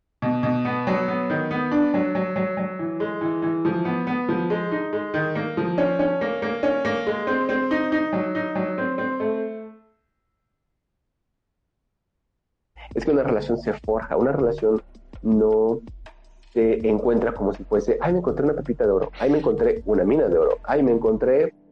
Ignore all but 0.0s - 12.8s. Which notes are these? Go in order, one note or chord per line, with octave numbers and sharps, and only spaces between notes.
B2
B2
B3
F#3
B3
D#3
B3
D4
F#3
F#3
F#3
F#3
E3
G#3
E3
E3
F3
B3
B3
F3
G#3
D#4
G#3
D#3
A#3
F3
C#4
C#4
A#3
A#3
C#4
A#3
G#3
C4
C4
D#4
D#4
F#3
D#4
F#3
C4
C4
A3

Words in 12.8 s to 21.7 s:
es que una relación se forja, una relación no se encuentra como si fuese, ay, me encontré una pepita de oro, ay, me encontré una mina de oro, ay, me encontré